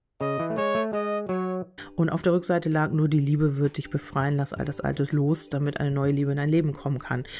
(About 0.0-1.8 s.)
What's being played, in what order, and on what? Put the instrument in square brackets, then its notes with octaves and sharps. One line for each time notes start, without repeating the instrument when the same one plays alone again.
[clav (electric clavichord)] C#3 [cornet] D#5
[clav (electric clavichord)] E3
A3
[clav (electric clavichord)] G#3 [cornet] C#5
[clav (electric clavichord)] A3
[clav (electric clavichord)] G#3 [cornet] D#5
[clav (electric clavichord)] F#3 [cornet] C#5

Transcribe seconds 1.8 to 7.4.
Und auf der Rückseite lag nur die Liebe wird dich befreien, lass all das Altes los, damit eine neue Liebe in dein Leben kommen kann.